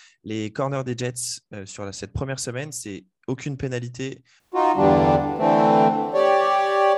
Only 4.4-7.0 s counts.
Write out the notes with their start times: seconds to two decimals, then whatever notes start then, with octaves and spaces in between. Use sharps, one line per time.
4.54 D#4 F4 F#4
4.76 E2 G2 D3 G3 D4
5.38 D3 E3 A3 C4
6.14 G4 C#5 D5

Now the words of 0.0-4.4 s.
Les corners des Jets sur cette première semaine, c'est aucune pénalité,